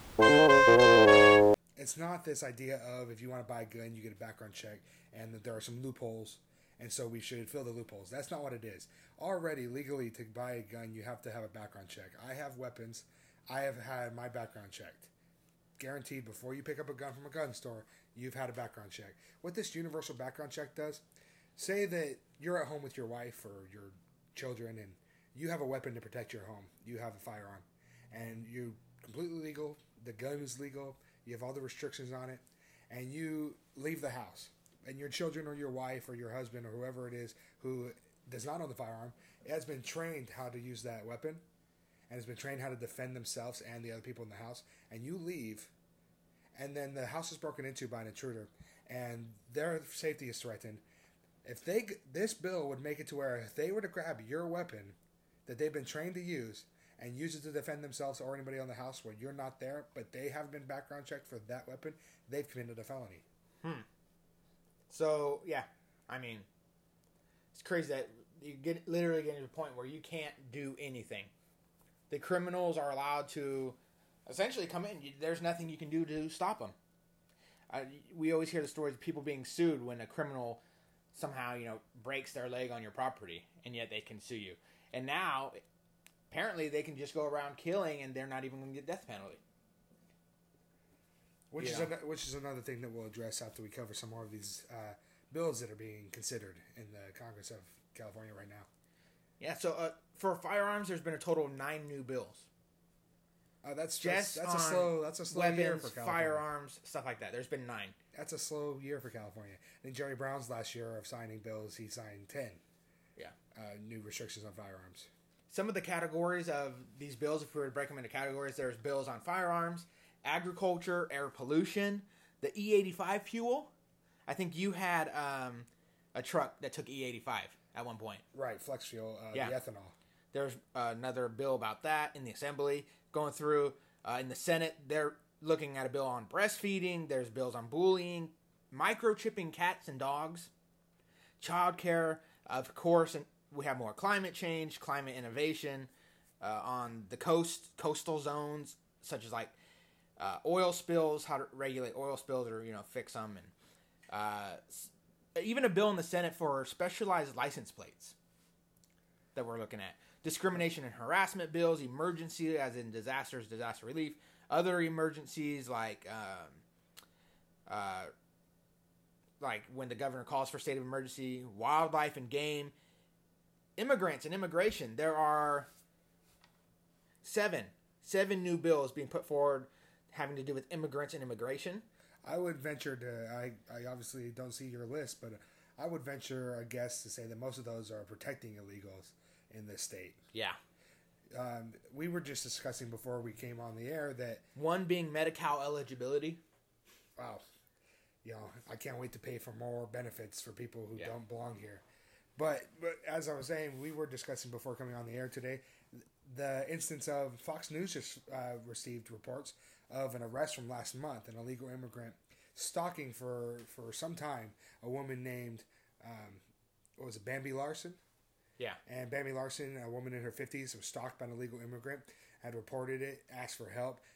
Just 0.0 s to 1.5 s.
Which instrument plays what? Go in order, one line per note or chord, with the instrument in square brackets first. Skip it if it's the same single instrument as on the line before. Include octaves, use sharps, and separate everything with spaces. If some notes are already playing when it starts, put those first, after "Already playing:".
[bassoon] A2 [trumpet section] C5
[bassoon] D3
D#3
[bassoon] C#3 [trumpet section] C5
[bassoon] A#2
[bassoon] B2 [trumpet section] C5
[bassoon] A#2
A2
[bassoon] G#2 [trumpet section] C#5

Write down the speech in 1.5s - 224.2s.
it's not this idea of if you want to buy a gun, you get a background check, and that there are some loopholes, and so we should fill the loopholes. That's not what it is. Already, legally, to buy a gun, you have to have a background check. I have weapons. I have had my background checked. Guaranteed, before you pick up a gun from a gun store, you've had a background check. What this universal background check does, say that you're at home with your wife or your children and you have a weapon to protect your home. You have a firearm. And you're completely legal. The gun is legal. You have all the restrictions on it. And you leave the house. And your children or your wife or your husband or whoever it is who does not own the firearm has been trained how to use that weapon and has been trained how to defend themselves and the other people in the house. And you leave and then the house is broken into by an intruder and their safety is threatened if they this bill would make it to where if they were to grab your weapon that they've been trained to use and use it to defend themselves or anybody on the house where you're not there but they have been background checked for that weapon they've committed a felony So yeah, I mean, it's crazy that you get literally getting to the point where you can't do anything. The criminals are allowed to essentially come in. There's nothing you can do to stop them. Uh, we always hear the stories of people being sued when a criminal somehow you know breaks their leg on your property, and yet they can sue you. And now, apparently, they can just go around killing, and they're not even going to get death penalty. which is Yeah. ano- which is another thing that we'll address after we cover some more of these uh, bills that are being considered in the Congress of California right now. Yeah. So uh, for firearms, there's been a total of nine new bills. Uh, that's Just that's, that's a slow that's a slow year for California. firearms, stuff like that. There's been nine. That's a slow year for California. I think Jerry Brown's last year of signing bills, he signed ten Yeah. uh, new restrictions on firearms. Some of the categories of these bills, if we were to break them into categories, there's bills on firearms, agriculture, air pollution, the E85 fuel. I think you had um, a truck that took E85 at one point. Right, flex fuel, uh, Yeah. the ethanol. There's another bill about that in the assembly going through. Uh, in the Senate, they're looking at a bill on breastfeeding. There's bills on bullying, microchipping cats and dogs, childcare, of course, and we have more climate change, climate innovation uh, on the coast, coastal zones, such as like uh, oil spills, how to regulate oil spills or you know fix them, and uh, even a bill in the Senate for specialized license plates that we're looking at. Discrimination and harassment bills, emergency as in disasters, disaster relief, Other emergencies like um, uh, like when the governor calls for state of emergency, wildlife and game, immigrants and immigration. There are seven seven new bills being put forward having to do with immigrants and immigration. I would venture to. I, I obviously don't see your list, but I would venture a guess to say that most of those are protecting illegals in this state. Yeah. Um, we were just discussing before we came on the air that One being Medi-Cal eligibility. wow, you know, I can't wait to pay for more benefits for people who Yeah. don't belong here. But but as I was saying, we were discussing before coming on the air today, the instance of Fox News just uh, received reports of an arrest from last month, an illegal immigrant stalking for for some time a woman named um, what was it, Bambi Larson. Yeah. And Bambi Larson, a woman in her 50s, was stalked by an illegal immigrant, had reported it, asked for help,